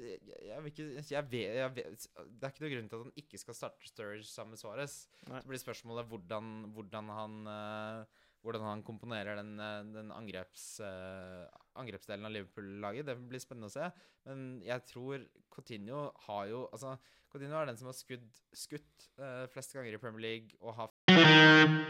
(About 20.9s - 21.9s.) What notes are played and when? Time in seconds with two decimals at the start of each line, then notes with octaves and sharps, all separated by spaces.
21.09 F#3
21.17 E3
21.25 D#3